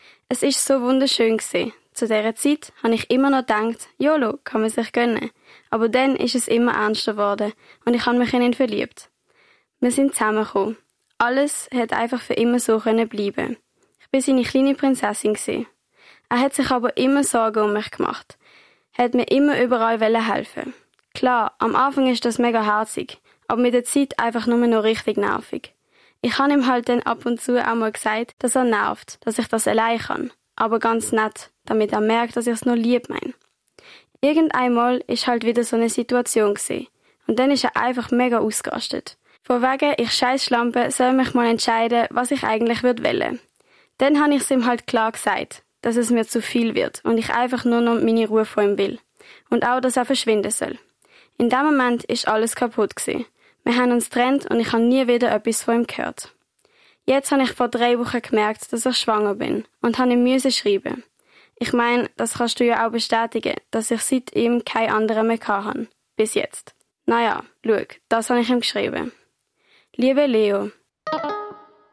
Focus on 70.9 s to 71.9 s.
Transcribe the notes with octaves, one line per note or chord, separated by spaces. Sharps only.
D#5
D#4
E5
D4
G#4